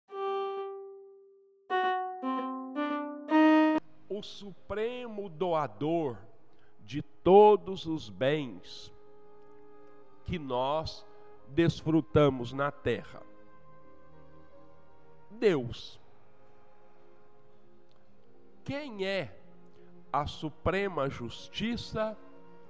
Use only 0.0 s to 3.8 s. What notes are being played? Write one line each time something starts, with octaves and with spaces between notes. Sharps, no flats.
G4
F#4
C4
D4
D#4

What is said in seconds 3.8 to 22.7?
o supremo doador de todos os bens que nós desfrutamos na terra? Deus. Quem é a suprema justiça